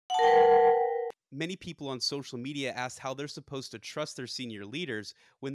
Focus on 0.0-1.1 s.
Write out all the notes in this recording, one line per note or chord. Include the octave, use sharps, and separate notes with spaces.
A#4 B4 F#5 G5 A5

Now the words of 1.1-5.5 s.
many people on social media asked how they're supposed to trust their senior leaders when